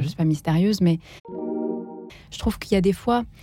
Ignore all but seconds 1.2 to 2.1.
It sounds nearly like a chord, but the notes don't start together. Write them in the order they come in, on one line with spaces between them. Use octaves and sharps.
A#4 F#3 A#3 D#4 G4